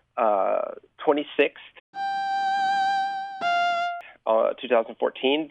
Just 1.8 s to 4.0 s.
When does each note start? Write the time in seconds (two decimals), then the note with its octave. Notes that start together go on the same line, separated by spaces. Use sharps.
1.96 G5
3.42 F5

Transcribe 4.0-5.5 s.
uh, 2014.